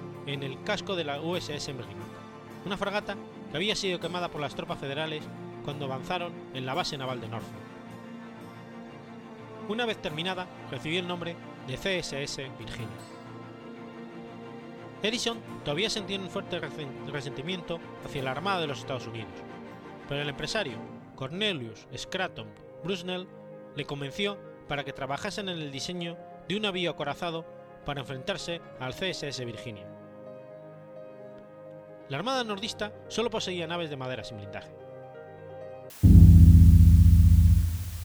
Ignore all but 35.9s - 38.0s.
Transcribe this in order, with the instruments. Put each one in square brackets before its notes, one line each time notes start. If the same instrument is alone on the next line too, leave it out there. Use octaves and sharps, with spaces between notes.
[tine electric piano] A1 E2 G2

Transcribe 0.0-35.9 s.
en el casco de la USS Merrimack, una fragata que había sido quemada por las tropas federales cuando avanzaron en la base naval de Norfolk. Una vez terminada, recibió el nombre de CSS Virginia. Edison todavía sentía un fuerte resentimiento hacia la Armada de los Estados Unidos, pero el empresario Cornelius Scranton Brusnell le convenció para que trabajasen en el diseño de un navío acorazado para enfrentarse al CSS Virginia. La Armada nordista solo poseía naves de madera sin blindaje.